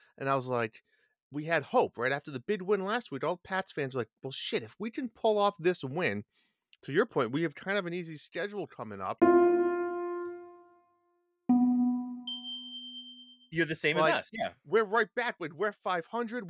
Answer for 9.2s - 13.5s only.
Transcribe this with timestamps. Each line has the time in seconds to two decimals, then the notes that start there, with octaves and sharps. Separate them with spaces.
9.22 F4
11.49 B3
12.27 G7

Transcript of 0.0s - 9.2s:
and I was like, we had hope right after the big win last week. All Pats fans were like, well, shit, if we can pull off this win, to your point, we have kind of an easy schedule coming up.